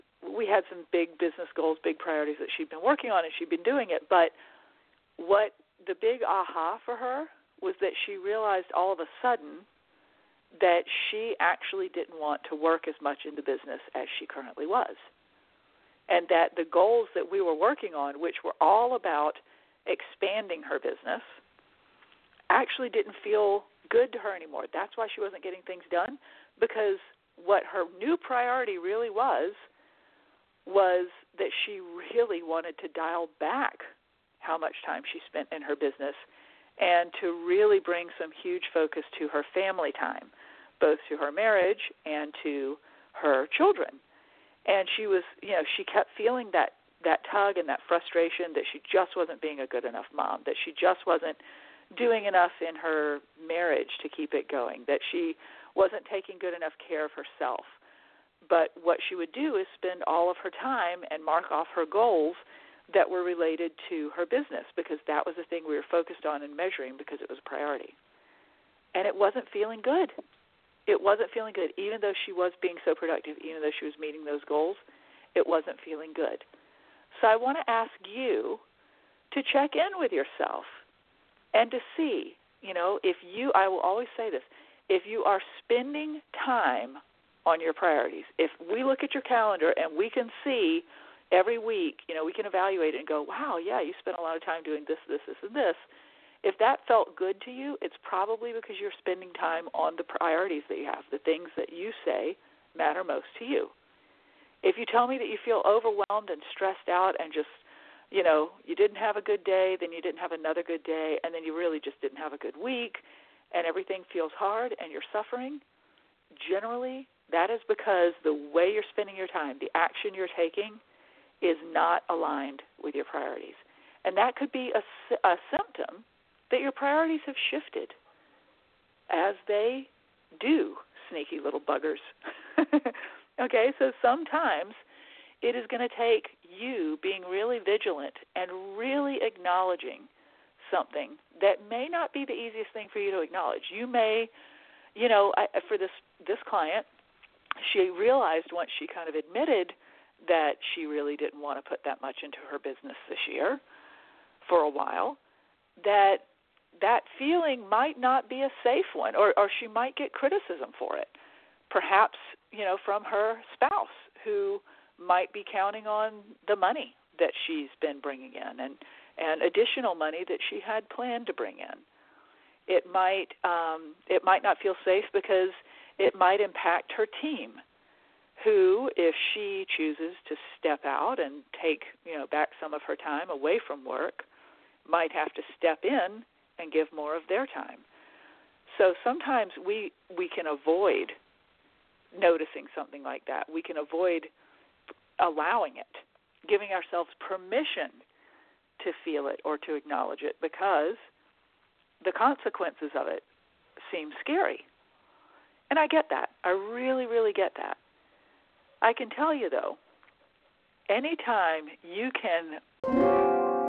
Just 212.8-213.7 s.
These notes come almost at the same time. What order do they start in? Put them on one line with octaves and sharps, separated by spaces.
C5 B3 C#4 F4 G4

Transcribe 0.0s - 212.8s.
we had some big business goals, big priorities that she'd been working on, and she'd been doing it. But what the big aha for her was that she realized all of a sudden that she actually didn't want to work as much in the business as she currently was. And that the goals that we were working on, which were all about expanding her business, actually didn't feel good to her anymore. That's why she wasn't getting things done because what her new priority really was was that she really wanted to dial back how much time she spent in her business and to really bring some huge focus to her family time, both to her marriage and to her children. And she was, you know, she kept feeling that that tug and that frustration that she just wasn't being a good enough mom, that she just wasn't doing enough in her marriage to keep it going, that she wasn't taking good enough care of herself. But what she would do is spend all of her time and mark off her goals that were related to her business because that was the thing we were focused on and measuring because it was a priority. And it wasn't feeling good. It wasn't feeling good. Even though she was being so productive, even though she was meeting those goals, it wasn't feeling good. So I want to ask you to check in with yourself and to see, you know, if you, I will always say this, if you are spending time on your priorities, if we look at your calendar and we can see every week, you know, we can evaluate it and go, wow, yeah, you spent a lot of time doing this, this, this, and this. If that felt good to you, it's probably because you're spending time on the priorities that you have, the things that you say matter most to you. If you tell me that you feel overwhelmed and stressed out and just, you know, you didn't have a good day, then you didn't have another good day, and then you really just didn't have a good week, and everything feels hard and you're suffering, generally that is because the way you're spending your time, the action you're taking, is not aligned with your priorities. And that could be a, a symptom that your priorities have shifted, as they do, sneaky little buggers. okay, so sometimes it is going to take you being really vigilant and really acknowledging something that may not be the easiest thing for you to acknowledge. You may, you know, I, for this this client, she realized once she kind of admitted that she really didn't want to put that much into her business this year for a while that that feeling might not be a safe one or or she might get criticism for it perhaps you know from her spouse who might be counting on the money that she's been bringing in and and additional money that she had planned to bring in it might um it might not feel safe because it might impact her team who, if she chooses to step out and take you know back some of her time away from work, might have to step in and give more of their time. So sometimes we we can avoid noticing something like that. We can avoid allowing it, giving ourselves permission to feel it or to acknowledge it because the consequences of it seem scary. And I get that. I really, really get that. I can tell you though, anytime you can